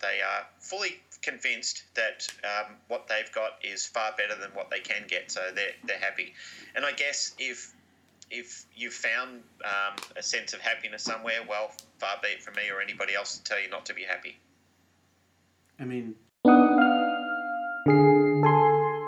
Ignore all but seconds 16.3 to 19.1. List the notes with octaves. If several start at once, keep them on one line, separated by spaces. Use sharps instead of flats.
B3 D4 D#4 F#5 D#6
F5 F6
D3 G#4 C7
A4 G#5 C6